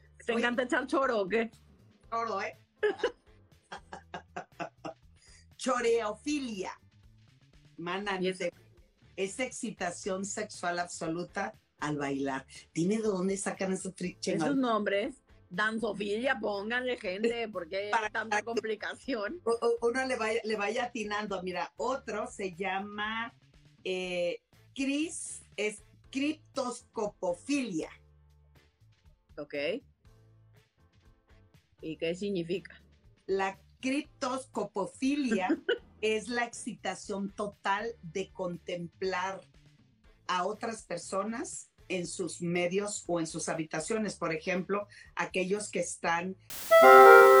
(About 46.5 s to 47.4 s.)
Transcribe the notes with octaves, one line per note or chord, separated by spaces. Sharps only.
E5
C4 G4 F5
A#4